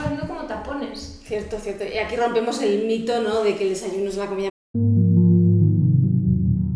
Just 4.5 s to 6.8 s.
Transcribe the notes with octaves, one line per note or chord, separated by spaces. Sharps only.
G#2 A#3
F3
F3
G#2
D#3
C3
F#3
E2
A#2